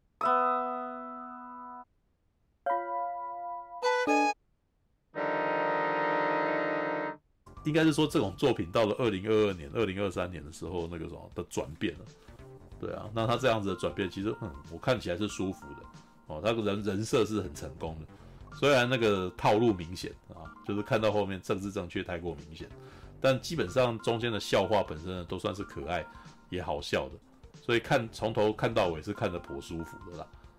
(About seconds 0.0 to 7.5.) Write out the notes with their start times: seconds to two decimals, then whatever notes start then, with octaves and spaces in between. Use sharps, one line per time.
0.21 B3 E5 D#6
2.66 F4 C#5 F5 B5
3.82 B4 A5 A#5
4.07 D4 A4 B4 D#5 G#5
5.16 D3 D#3 F3 G3 D#4